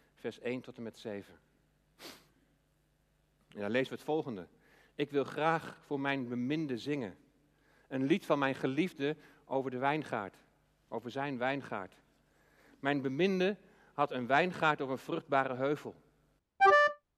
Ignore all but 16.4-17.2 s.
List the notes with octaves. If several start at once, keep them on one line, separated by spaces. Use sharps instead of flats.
G5
G4
D5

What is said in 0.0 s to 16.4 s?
vers 1 tot en met 7. En dan lezen we het volgende. Ik wil graag voor mijn beminde zingen. Een lied van mijn geliefde over de wijngaard, over zijn wijngaard. Mijn beminde had een wijngaard op een vruchtbare heuvel.